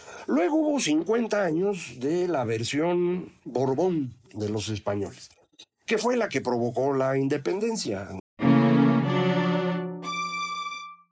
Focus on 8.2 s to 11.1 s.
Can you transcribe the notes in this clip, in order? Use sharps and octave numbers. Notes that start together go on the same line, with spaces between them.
C#3 E3 A3 A#3 C#4
F3 F#3 D4 D5
D6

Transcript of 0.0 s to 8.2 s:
Luego hubo 50 años de la versión Borbón de los españoles, que fue la que provocó la independencia.